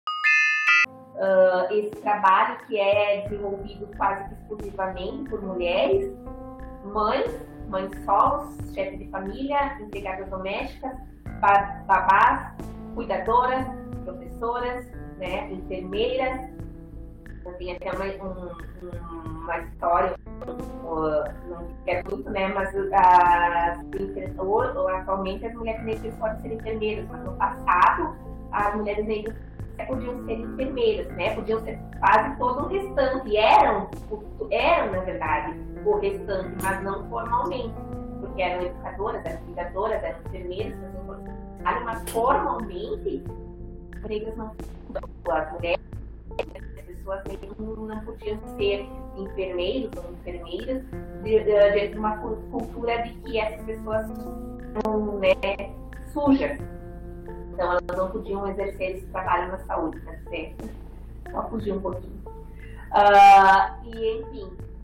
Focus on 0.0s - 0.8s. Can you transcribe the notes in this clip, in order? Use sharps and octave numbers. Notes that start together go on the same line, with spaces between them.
D#6
A6 C7 D#7 E7
D#6 F6 B6 D7 E7